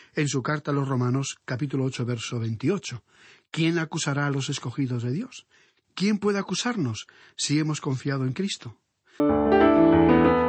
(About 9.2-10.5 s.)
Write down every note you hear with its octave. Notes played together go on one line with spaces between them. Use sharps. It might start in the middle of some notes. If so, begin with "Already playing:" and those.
Already playing: D3 D4 A4 D5
D2
A3
G4
D4 E4 A4
E3
E2
B3
B3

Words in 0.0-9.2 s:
en su carta a los Romanos capítulo ocho verso veintiocho. ¿Quién acusará a los escogidos de Dios? ¿Quién puede acusarnos si hemos confiado en Cristo?